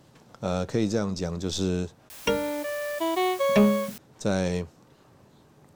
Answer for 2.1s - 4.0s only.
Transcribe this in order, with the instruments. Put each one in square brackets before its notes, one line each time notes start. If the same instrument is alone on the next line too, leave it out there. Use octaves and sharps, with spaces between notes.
[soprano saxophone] D4 [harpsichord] A#4
[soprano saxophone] D5
E4
F#4
C#5
[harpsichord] G#3